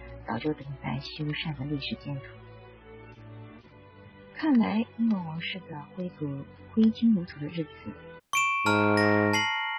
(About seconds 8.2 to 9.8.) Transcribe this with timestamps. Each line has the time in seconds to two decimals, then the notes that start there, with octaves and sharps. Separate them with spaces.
8.33 C#6 D7 E7
8.66 G#2 A5 A#5 F6
8.97 A#6
9.33 A5 C7 F#7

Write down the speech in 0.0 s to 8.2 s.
早就等待修缮的历史建筑。看来英国王室的灰格挥金如土的日子